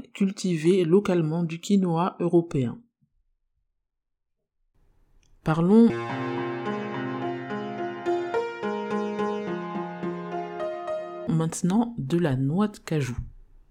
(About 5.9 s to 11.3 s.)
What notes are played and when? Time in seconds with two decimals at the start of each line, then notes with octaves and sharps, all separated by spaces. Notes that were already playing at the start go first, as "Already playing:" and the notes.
Already playing: A#2
6.09 C3
6.37 C3
6.66 G#3
6.94 C3
7.22 F4
7.50 G#3
7.78 F4
8.06 F4
8.34 A#4
8.63 G#3
8.91 G#3
9.19 G#3
9.47 F3
9.75 F3
10.03 F3
10.32 F4
10.60 D#5
10.87 D#5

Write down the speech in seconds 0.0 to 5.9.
cultivé localement, du quinoa européen. Parlons